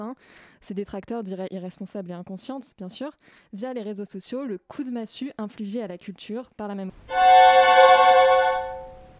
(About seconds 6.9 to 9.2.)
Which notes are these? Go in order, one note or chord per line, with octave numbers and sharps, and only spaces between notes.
C5 F#5 A5 C#6